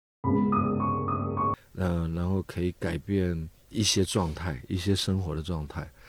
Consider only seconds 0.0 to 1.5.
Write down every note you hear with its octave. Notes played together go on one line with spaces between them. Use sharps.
C#2 C#3 G#3 B3 B5
D#6
C#6
D#6
C#6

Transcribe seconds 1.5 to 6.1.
嗯、然后可以改变一些状态，一些生活的状态。